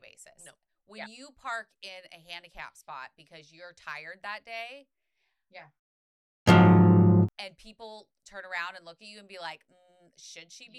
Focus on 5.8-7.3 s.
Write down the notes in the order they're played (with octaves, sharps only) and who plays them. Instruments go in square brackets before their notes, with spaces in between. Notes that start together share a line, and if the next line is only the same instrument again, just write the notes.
[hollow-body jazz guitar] G#2 F3 F#3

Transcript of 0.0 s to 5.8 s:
basis. No. When Yeah. you park in a handicap spot because you're tired that day, Yeah.